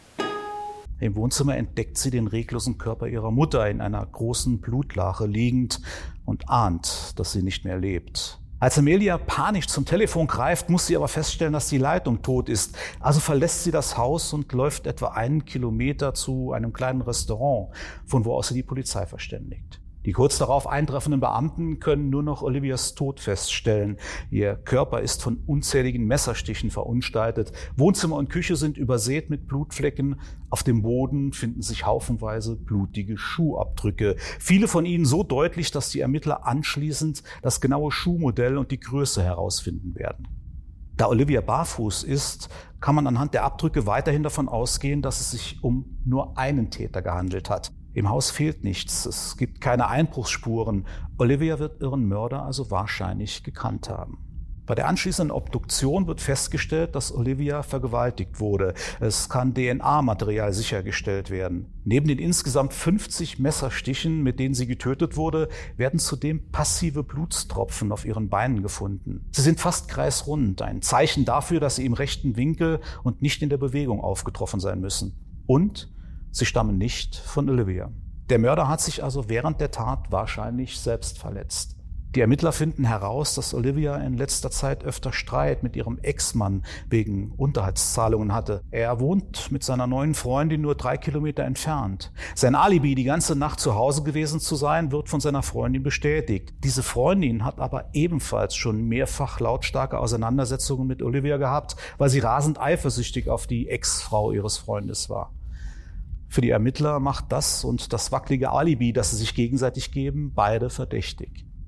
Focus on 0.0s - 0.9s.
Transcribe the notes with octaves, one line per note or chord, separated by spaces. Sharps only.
G#4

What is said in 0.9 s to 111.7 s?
Im Wohnzimmer entdeckt sie den reglosen Körper ihrer Mutter in einer großen Blutlache liegend und ahnt, dass sie nicht mehr lebt. Als Amelia panisch zum Telefon greift, muss sie aber feststellen, dass die Leitung tot ist. Also verlässt sie das Haus und läuft etwa einen Kilometer zu einem kleinen Restaurant, von wo aus sie die Polizei verständigt. Die kurz darauf eintreffenden Beamten können nur noch Olivias Tod feststellen. Ihr Körper ist von unzähligen Messerstichen verunstaltet. Wohnzimmer und Küche sind übersät mit Blutflecken. Auf dem Boden finden sich haufenweise blutige Schuhabdrücke. Viele von ihnen so deutlich, dass die Ermittler anschließend das genaue Schuhmodell und die Größe herausfinden werden. Da Olivia barfuß ist, kann man anhand der Abdrücke weiterhin davon ausgehen, dass es sich um nur einen Täter gehandelt hat. Im Haus fehlt nichts, es gibt keine Einbruchsspuren. Olivia wird ihren Mörder also wahrscheinlich gekannt haben. Bei der anschließenden Obduktion wird festgestellt, dass Olivia vergewaltigt wurde. Es kann DNA-Material sichergestellt werden. Neben den insgesamt 50 Messerstichen, mit denen sie getötet wurde, werden zudem passive Blutstropfen auf ihren Beinen gefunden. Sie sind fast kreisrund, ein Zeichen dafür, dass sie im rechten Winkel und nicht in der Bewegung aufgetroffen sein müssen. Und Sie stammen nicht von Olivia. Der Mörder hat sich also während der Tat wahrscheinlich selbst verletzt. Die Ermittler finden heraus, dass Olivia in letzter Zeit öfter Streit mit ihrem Ex-Mann wegen Unterhaltszahlungen hatte. Er wohnt mit seiner neuen Freundin nur drei Kilometer entfernt. Sein Alibi, die ganze Nacht zu Hause gewesen zu sein, wird von seiner Freundin bestätigt. Diese Freundin hat aber ebenfalls schon mehrfach lautstarke Auseinandersetzungen mit Olivia gehabt, weil sie rasend eifersüchtig auf die Ex-Frau ihres Freundes war. Für die Ermittler macht das und das wackelige Alibi, das sie sich gegenseitig geben, beide verdächtig.